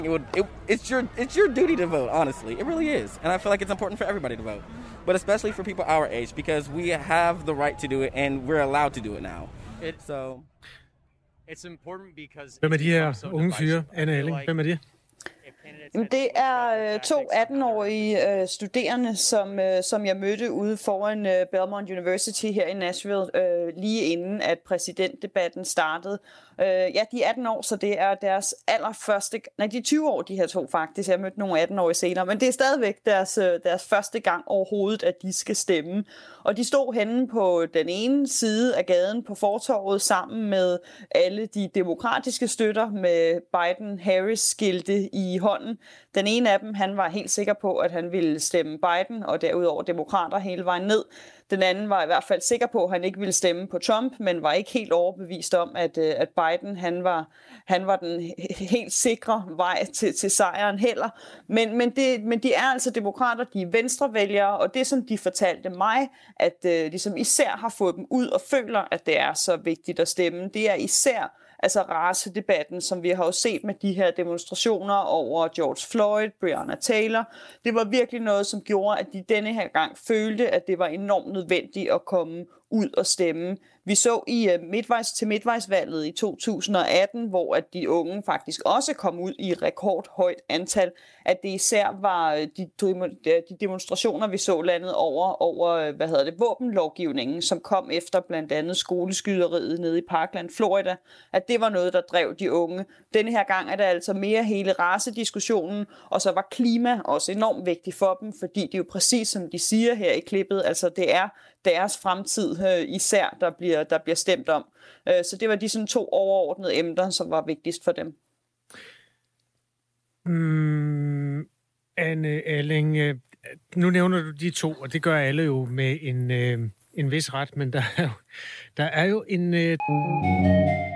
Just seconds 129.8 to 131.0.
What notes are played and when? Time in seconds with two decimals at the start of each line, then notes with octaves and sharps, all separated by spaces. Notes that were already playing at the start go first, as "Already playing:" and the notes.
Already playing: G#5
129.88 D3
130.05 F3
130.22 F#2 F#5
130.39 F#2 D#5
130.55 D3
130.66 F5